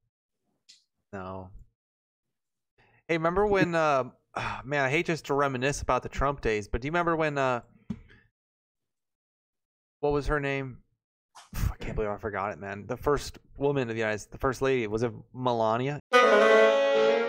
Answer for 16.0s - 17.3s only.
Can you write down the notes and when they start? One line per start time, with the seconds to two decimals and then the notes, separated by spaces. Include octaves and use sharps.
16.13 B3 C4
16.22 A3
16.25 C#4
16.31 G#3
16.38 C#4
16.41 A3
16.49 C#4
16.94 A3
17.08 A#3